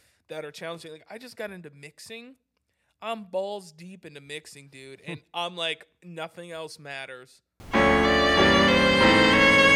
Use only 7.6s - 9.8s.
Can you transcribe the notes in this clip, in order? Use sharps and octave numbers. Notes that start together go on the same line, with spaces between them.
D2 D3 F3 A3 C#4 C#5
D5
G2 E3 G3 A#3 C#4
C5
G#2 E3 A3 C4
C#5